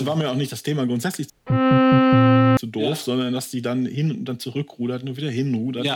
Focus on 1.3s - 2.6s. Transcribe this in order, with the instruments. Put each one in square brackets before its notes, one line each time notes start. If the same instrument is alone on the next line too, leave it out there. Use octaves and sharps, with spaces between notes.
[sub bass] A#2 [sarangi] C4
[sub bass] C3
C3
A#2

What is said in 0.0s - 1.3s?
war mir auch nicht das Thema grundsätzlich